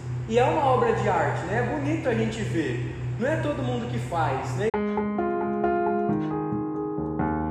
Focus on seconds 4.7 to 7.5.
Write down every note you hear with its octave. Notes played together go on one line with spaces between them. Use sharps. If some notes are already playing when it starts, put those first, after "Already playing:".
G#3
G#3
F4
G#3
F4
G#3
D#3
G#4
D#3
G#4
D#2
D#2